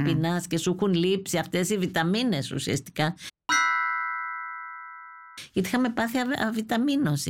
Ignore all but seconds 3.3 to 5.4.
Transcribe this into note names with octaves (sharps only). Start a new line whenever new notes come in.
B5 E6 F#6 G6 B6 C7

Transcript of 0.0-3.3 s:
πεινάς και σου έχουν λείψει αυτές οι βιταμίνες ουσιαστικά.